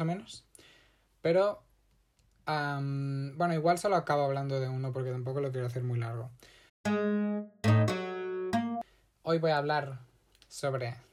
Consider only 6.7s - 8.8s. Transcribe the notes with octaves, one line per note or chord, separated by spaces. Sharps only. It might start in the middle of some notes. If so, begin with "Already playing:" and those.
G#3
A2 D#4
F#3 F#4
A#3